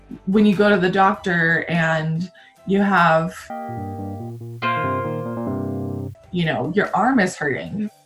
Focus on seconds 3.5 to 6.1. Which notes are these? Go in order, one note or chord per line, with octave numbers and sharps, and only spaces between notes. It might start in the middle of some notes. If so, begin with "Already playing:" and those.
Already playing: A#3 G4 D#5
A#2
G2
G2
A#2
A#2
A#2 A#3 F4 C5
D#3
G2 C3
A#2 D#3
A#2
A#2
G2 C3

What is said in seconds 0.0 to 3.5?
When you go to the doctor and you have